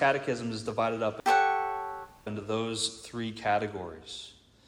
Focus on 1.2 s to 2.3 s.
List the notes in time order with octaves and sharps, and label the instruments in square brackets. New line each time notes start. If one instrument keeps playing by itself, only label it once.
[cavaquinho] G4 A4 C#5 F#5